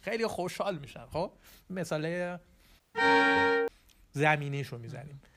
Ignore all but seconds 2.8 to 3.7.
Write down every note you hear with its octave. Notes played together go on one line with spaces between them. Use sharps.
C#4 A#4 G5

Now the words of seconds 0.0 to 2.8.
خیلی خوشحال میشن خب؟ مثال